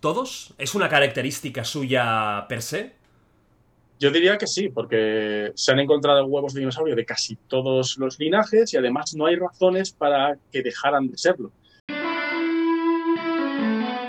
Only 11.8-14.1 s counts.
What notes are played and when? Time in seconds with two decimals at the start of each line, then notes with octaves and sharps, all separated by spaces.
11.90 D4
12.02 E4
12.15 D4
12.32 E4
13.16 E4
13.38 C#4
13.58 A3
13.80 B3